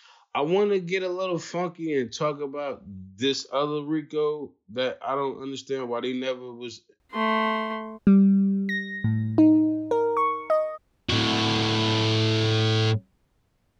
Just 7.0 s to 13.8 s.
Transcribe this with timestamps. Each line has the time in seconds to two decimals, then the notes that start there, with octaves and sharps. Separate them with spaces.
7.12 A3 C6
8.07 G3
8.69 A#6
9.04 A2
9.38 D#4
9.91 A#4
10.17 C#6
10.50 D#5
11.10 A2 F#4